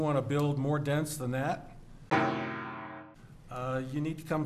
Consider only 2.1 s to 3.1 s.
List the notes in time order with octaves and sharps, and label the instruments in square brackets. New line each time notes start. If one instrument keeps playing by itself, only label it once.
[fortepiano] F#2 A2 C3 D#3 F#3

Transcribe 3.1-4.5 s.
uh, you need to come